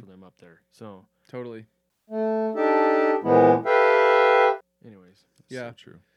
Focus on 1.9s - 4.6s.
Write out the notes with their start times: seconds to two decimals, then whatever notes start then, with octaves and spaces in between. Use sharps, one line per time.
2.10 A3
2.55 D4 D#4 G4 A4
3.23 A#2 E3 F3 G#3 B3 E4
3.66 G4 A4 B4 E5 F5 G5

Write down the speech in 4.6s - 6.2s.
anyways, That's Yeah. So true.